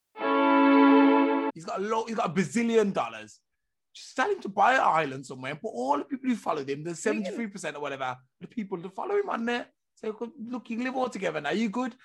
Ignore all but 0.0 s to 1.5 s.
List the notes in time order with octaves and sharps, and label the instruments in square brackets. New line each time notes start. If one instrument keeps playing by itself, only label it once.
[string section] C#4 E4 A4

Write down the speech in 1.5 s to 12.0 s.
He's got a lot. He's got a bazillion dollars. Just tell him to buy an island somewhere and put all the people who followed him, the seventy-three percent or whatever, the people to follow him on there. Say, look, you can live all together now. You good?